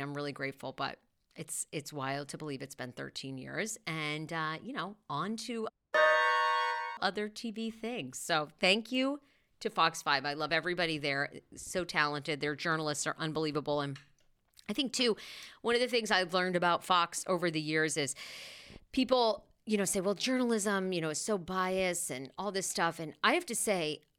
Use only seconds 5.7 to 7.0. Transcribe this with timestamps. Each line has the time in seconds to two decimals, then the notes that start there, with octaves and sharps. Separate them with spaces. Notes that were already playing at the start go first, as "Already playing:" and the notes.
5.94 B4 D#5 A#5 C#6 G6 A6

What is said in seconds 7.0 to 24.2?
other TV things. So thank you to Fox Five. I love everybody there. So talented. Their journalists are unbelievable and I think too, one of the things I've learned about Fox over the years is people, you know, say, well, journalism, you know, is so biased and all this stuff. And I have to say,